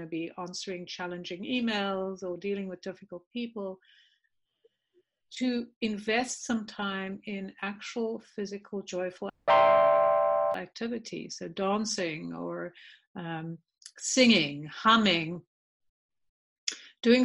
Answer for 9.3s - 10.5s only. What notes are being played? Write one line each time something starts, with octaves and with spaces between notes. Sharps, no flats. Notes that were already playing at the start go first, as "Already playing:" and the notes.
D5 E5 G5 A#5 C6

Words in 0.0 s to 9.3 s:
to be answering challenging emails or dealing with difficult people, to invest some time in actual physical joyful